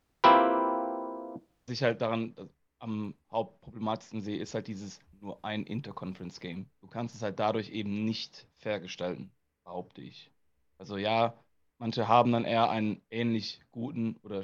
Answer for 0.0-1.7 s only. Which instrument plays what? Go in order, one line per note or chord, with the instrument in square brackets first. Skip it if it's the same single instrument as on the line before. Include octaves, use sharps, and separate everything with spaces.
[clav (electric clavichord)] A#3 C4 E4 F4 G4 B4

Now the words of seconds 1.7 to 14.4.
ich halt daran am hauptproblematischsten sehe, ist halt dieses nur ein Interconference-Game. Du kannst es halt dadurch eben nicht fair gestalten, behaupte ich. Also ja, manche haben dann eher einen ähnlich guten oder